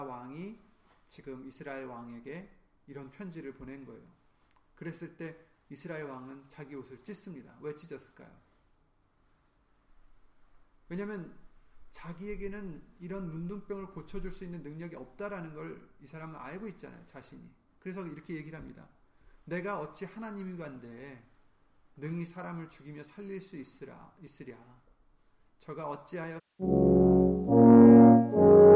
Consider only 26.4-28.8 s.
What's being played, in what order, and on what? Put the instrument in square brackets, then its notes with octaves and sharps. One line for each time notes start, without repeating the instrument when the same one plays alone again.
[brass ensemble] C#2 C#3 F#3
A#2 A#3 C#4
F#2 D#3 G#3 C#4 G#4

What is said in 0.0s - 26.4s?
왕이 지금 이스라엘 왕에게 이런 편지를 보낸 거예요. 그랬을 때 이스라엘 왕은 자기 옷을 찢습니다. 왜 찢었을까요? 왜냐하면 자기에게는 이런 문둥병을 고쳐줄 수 있는 능력이 없다라는 걸이 사람은 알고 있잖아요. 자신이. 그래서 이렇게 얘기를 합니다. 내가 어찌 하나님이 간데 능히 사람을 죽이며 살릴 수 있으라 있으랴 저가 어찌하여